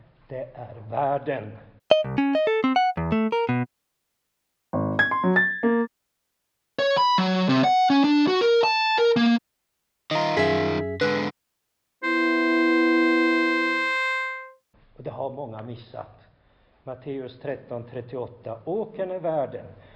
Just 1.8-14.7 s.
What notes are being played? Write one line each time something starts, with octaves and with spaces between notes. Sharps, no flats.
D#5
C2
C#4
D#5
A4
C4
F#5
E2
A3
A#4
B2
G#1
G#6
C6
F#3
A6
A#3
C#5
B5
F#3
C3
F#5
C#4
D4
F#4
A#4
A5
A#4
A#3
D#3 F4 D#5 A#5
F#2 G#4 E5 B6
G#2 D3 B4
B3 E4 C5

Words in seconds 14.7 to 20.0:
Och det har många missat. Matteus 13.38. ''Åkern är världen.